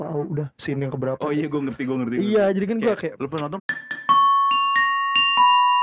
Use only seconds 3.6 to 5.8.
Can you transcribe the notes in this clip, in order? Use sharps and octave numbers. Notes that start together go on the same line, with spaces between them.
A6
A6
C#6
F7
A#6
F7
B5